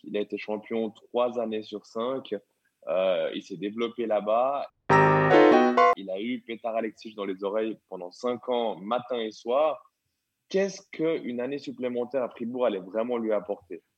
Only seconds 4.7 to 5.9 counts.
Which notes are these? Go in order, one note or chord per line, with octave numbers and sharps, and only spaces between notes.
G#1 G4 A#5 E6 A#6
D#4 F4 A4 B4 C#5 F#5
B3 F#4 D#5 G5
B4 F5 C6 C#6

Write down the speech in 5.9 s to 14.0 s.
Il a eu Petar Alexis dans les oreilles pendant cinq ans, matin et soir. Qu'est-ce qu'une année supplémentaire à Fribourg allait vraiment lui apporter?